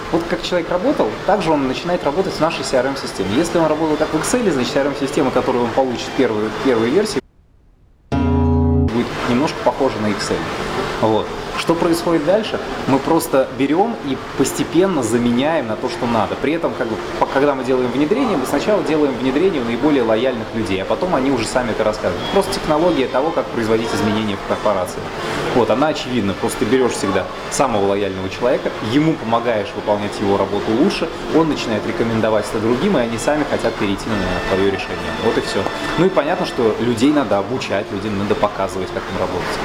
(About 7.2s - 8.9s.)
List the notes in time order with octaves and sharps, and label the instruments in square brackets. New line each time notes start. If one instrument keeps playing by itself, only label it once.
[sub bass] E2 [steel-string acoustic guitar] C#3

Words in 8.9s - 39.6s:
будет немножко похожа на Excel. Вот. Что происходит дальше? Мы просто берем и постепенно заменяем на то, что надо. При этом, как бы, когда мы делаем внедрение, мы сначала делаем внедрение у наиболее лояльных людей, а потом они уже сами это рассказывают. Просто технология того, как производить изменения в корпорации. Вот, она очевидна. Просто ты берешь всегда самого лояльного человека, ему помогаешь выполнять его работу лучше, он начинает рекомендовать это другим, и они сами хотят перейти на твое решение. Вот и все. Ну и понятно, что людей надо обучать, людям надо показывать, как им работать.